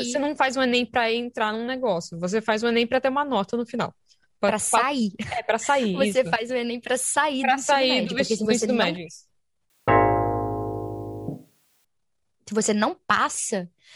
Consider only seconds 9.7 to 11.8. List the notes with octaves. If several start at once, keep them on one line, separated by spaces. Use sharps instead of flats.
G#1 A#2 C4 C#5 E5